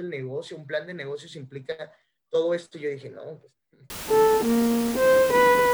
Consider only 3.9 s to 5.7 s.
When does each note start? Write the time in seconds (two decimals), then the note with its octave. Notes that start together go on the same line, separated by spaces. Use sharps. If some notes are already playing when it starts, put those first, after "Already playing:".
4.09 A4
4.45 A#3
4.98 C5
5.33 B4